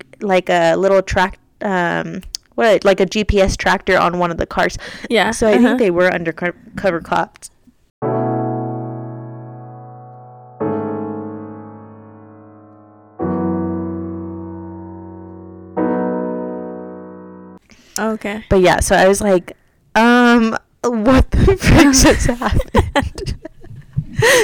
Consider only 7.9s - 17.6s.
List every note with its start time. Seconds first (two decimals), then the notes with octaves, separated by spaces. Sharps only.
8.02 B2 A3 C#4 E4
10.60 G#2 D#3 A3 C#4 G#4
13.19 F#2 E3 B3 F#4
15.77 F#3 B3 D#4 A4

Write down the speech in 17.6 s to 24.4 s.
Okay. but yeah, so I was like, um, what the frick just happened?